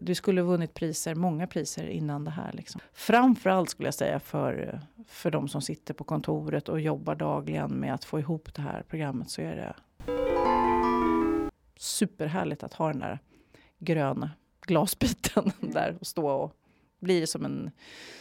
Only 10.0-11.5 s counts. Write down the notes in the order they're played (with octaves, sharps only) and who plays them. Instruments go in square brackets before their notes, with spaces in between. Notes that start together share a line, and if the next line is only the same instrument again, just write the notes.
[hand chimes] D4 B4
C5
F4 A4
G#5 B5
B3 A5 C6
F4 A4
B3 B5 D6
E4 G#4
D4